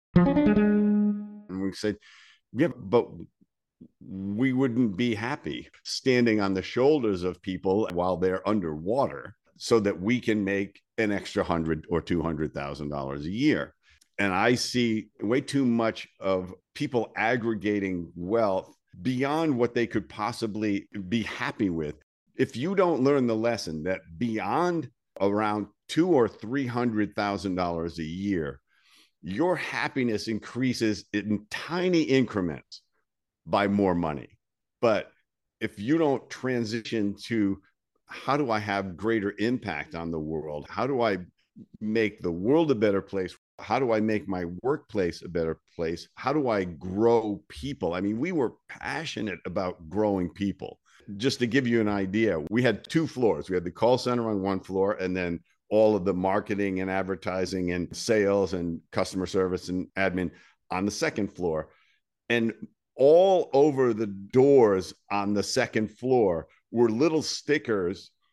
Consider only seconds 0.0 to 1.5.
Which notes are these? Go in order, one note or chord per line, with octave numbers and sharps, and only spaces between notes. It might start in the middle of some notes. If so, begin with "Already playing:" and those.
F3
C#4
D4
G#3
G#3